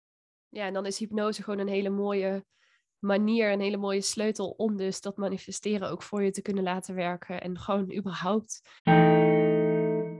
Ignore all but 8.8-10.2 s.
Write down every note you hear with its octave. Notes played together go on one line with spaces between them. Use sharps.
E3 A3 D#4 G5